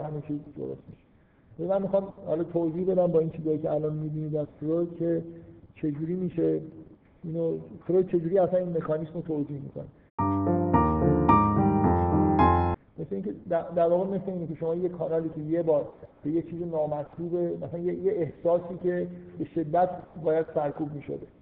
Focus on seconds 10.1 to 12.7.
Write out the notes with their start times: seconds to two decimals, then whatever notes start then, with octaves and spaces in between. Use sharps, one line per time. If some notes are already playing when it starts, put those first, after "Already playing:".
10.19 G2 A#5 D6
10.47 F3
10.74 D#2 A#5 D6
11.01 D3 F3
11.29 G#2 A#5 D6
11.56 D#3 G3
11.84 F2
12.12 D#3 G3
12.39 F2 G#5 C6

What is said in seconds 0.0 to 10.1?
همه چیز درست میشه. من می‌خوام حالا توضیح بدم با این چیزایی که الان می‌بینید از فروید که چجوری میشه اینو فروید چجوری اصلا این مکانیسم رو توضیح می‌کنه؟